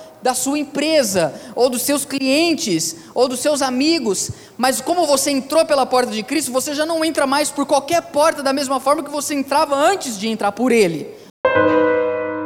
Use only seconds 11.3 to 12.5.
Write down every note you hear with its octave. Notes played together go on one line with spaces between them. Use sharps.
C5
G#2 B4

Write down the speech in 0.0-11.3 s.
da sua empresa, ou dos seus clientes, ou dos seus amigos. Mas como você entrou pela porta de Cristo, você já não entra mais por qualquer porta da mesma forma que você entrava antes de entrar por Ele.